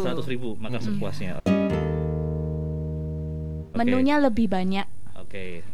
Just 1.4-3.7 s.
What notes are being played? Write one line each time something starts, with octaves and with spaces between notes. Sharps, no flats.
G3 C#4 D#5
D#2 A4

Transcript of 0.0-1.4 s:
Seratus ribu makan sepuasnya.